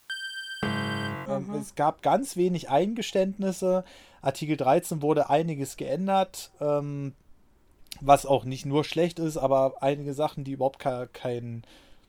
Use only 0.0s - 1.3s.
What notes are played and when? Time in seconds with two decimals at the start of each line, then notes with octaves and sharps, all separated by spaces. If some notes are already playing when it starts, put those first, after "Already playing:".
0.10 G6
0.63 F#1 G#2 G#3